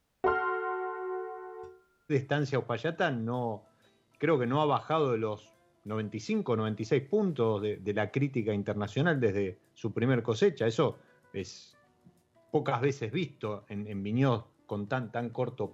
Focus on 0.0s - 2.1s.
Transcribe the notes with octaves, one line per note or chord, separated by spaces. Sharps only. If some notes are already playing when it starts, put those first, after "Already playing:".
F#4 A4 C6 F6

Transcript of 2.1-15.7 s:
de estancia Uspallata no, creo que no ha bajado de los 95, 96 puntos de, la crítica internacional desde su primer cosecha. Eso es pocas veces visto en, en viñedos con tan, tan corto